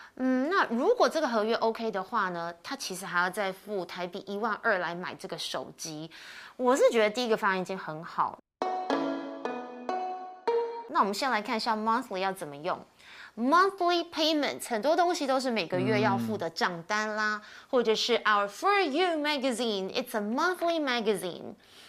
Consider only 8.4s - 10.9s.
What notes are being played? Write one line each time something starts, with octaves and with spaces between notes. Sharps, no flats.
F#4
E3 C#4
B3
F#4
A#4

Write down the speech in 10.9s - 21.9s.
那我们先来看一下 monthly 要怎么用。Monthly payment 很多东西都是每个月要付的账单啦，或者是 Our For You magazine，it's a monthly magazine。